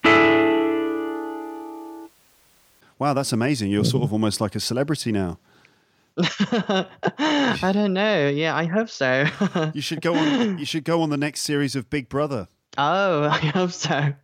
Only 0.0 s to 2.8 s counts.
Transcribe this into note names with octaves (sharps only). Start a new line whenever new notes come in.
D4 E4 G#4 A4 E5